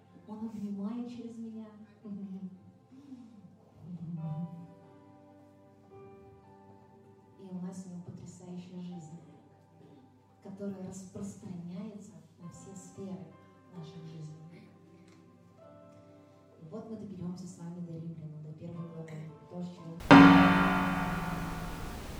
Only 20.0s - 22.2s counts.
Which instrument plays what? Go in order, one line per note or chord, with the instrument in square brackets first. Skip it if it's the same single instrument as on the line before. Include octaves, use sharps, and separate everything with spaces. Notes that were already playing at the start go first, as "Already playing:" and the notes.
[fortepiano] A1 F#2